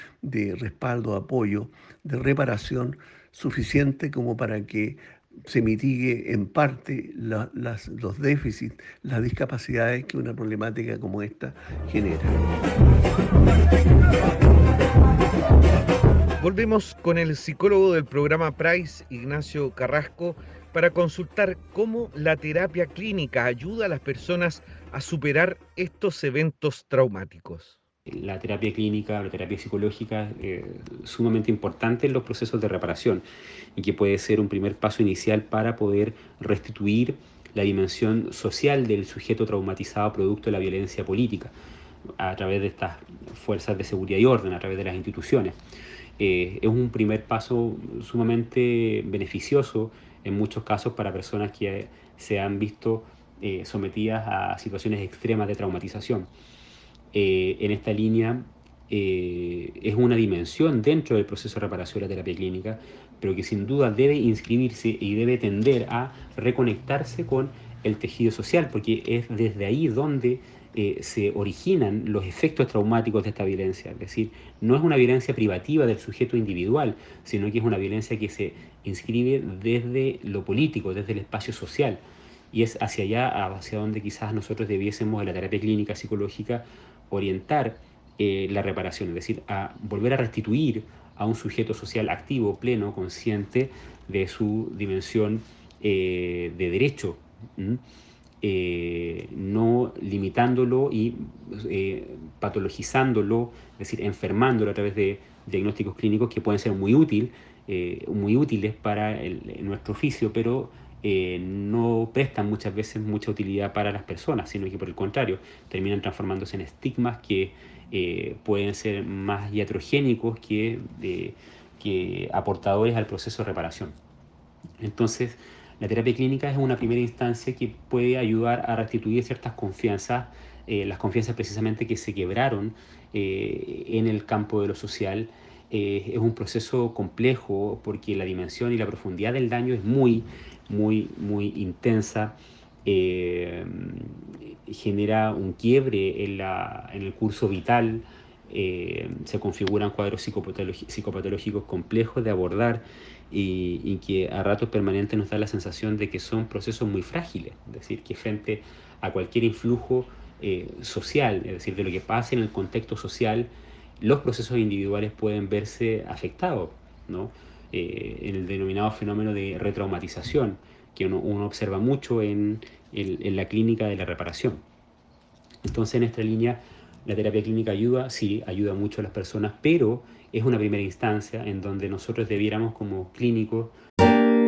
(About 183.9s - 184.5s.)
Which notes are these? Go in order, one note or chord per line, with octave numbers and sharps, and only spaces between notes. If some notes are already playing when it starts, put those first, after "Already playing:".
A#3 D4 G4 A#4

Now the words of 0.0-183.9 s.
de respaldo, apoyo, de reparación suficiente como para que se mitigue en parte los déficits, las discapacidades que una problemática como esta genera. Volvemos con el psicólogo del programa Price, Ignacio Carrasco, para consultar cómo la terapia clínica ayuda a las personas a superar estos eventos traumáticos. La terapia clínica, la terapia psicológica, eh, sumamente importante en los procesos de reparación y que puede ser un primer paso inicial para poder restituir la dimensión social del sujeto traumatizado producto de la violencia política a través de estas fuerzas de seguridad y orden, a través de las instituciones. Eh, es un primer paso sumamente beneficioso en muchos casos para personas que se han visto eh, sometidas a situaciones extremas de traumatización. Eh, en esta línea es una dimensión dentro del proceso de reparación de la terapia clínica, pero que sin duda debe inscribirse y debe tender a reconectarse con el tejido social, porque es desde ahí donde eh, se originan los efectos traumáticos de esta violencia. Es decir, no es una violencia privativa del sujeto individual, sino que es una violencia que se inscribe desde lo político, desde el espacio social. Y es hacia allá, hacia donde quizás nosotros debiésemos en la terapia clínica psicológica orientar eh, la reparación, es decir, a volver a restituir a un sujeto social activo, pleno, consciente de su dimensión eh, de derecho. Eh, no limitándolo y patologizándolo, es decir, enfermándolo a través de diagnósticos clínicos que pueden ser muy, útil, muy útiles para nuestro oficio, pero no prestan muchas veces mucha utilidad para las personas, sino que por el contrario terminan transformándose en estigmas que pueden ser más iatrogénicos que, que aportadores al proceso de reparación. Entonces, la terapia clínica es una primera instancia que puede ayudar a restituir ciertas confianzas, eh, las confianzas precisamente que se quebraron eh, en el campo de lo social. Eh, es un proceso complejo porque la dimensión y la profundidad del daño es muy, muy, muy intensa. genera un quiebre en, la, en el curso vital, se configuran cuadros psicopatológicos complejos de abordar y, que a ratos permanentes nos da la sensación de que son procesos muy frágiles, es decir, que frente a cualquier influjo eh, social, es decir, de lo que pasa en el contexto social, los procesos individuales pueden verse afectados, ¿no? Eh, en el denominado fenómeno de retraumatización, que uno, observa mucho en, en, la clínica de la reparación. Entonces, en esta línea, la terapia clínica ayuda, sí, ayuda mucho a las personas, pero es una primera instancia en donde nosotros debiéramos como clínicos